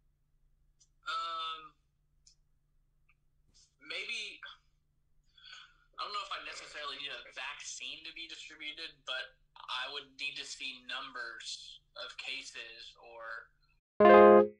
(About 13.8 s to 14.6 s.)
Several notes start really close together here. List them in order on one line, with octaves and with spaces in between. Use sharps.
G#3 F4 C5 G#4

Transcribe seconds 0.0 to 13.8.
Um, maybe. I don't know if I necessarily need a vaccine to be distributed, but I would need to see numbers of cases, or